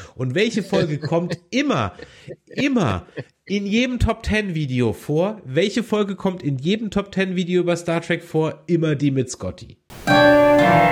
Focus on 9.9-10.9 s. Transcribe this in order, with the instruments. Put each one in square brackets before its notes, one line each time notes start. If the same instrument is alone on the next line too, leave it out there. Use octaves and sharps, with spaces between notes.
[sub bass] B2 [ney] D4 [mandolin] C#5 G5
[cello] D#3 E3 [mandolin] F4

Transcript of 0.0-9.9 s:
Und welche Folge kommt immer, immer in jedem Top Ten Video vor? Welche Folge kommt in jedem Top Ten Video über Star Trek vor? Immer die mit Scotty.